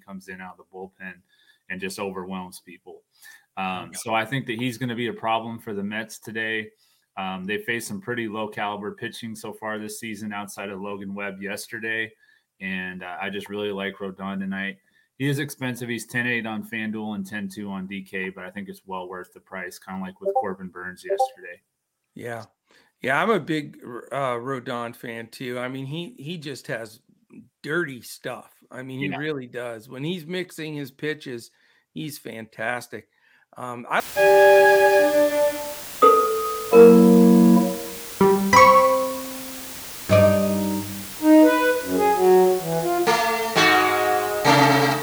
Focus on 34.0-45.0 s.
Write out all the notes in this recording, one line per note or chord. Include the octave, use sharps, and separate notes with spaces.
G4 D5 G#5
D4
A4 B4 D#6
F#3 A#3 E4 A#4 A#5
G3
C4 B5 C#6
G2 D#4 D5
D#4
B4
F#2
G#4
F#3
E3
F4
A3
G#2 G#3 F#4
C3 A3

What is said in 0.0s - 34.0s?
comes in out of the bullpen and just overwhelms people. Um, so I think that he's going to be a problem for the Mets today. Um, they faced some pretty low caliber pitching so far this season outside of Logan Webb yesterday. And uh, I just really like Rodon tonight. He is expensive. He's 10 8 on FanDuel and 10 2 on DK, but I think it's well worth the price, kind of like with Corbin Burnes yesterday. Yeah, yeah, I'm a big uh, Rodon fan too. I mean, he he just has dirty stuff. I mean, he Yeah. really does. When he's mixing his pitches, he's fantastic. Um, I